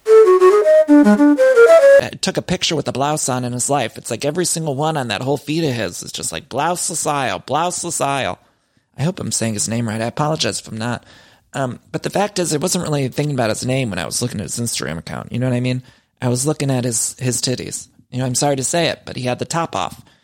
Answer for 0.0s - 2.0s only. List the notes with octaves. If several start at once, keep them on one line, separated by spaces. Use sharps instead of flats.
A4
F#4
F#4
G#4
D#5
D4
G#3
D4
C5
A#4
E5
C#5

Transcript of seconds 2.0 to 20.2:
took a picture with a blouse on in his life. It's like every single one on that whole feed of his is just like blouseless Eyal, blouseless Eyal. I hope I'm saying his name right. I apologize if I'm not. Um, but the fact is, I wasn't really thinking about his name when I was looking at his Instagram account. You know what I mean? I was looking at his his titties. You know, I'm sorry to say it, but he had the top off.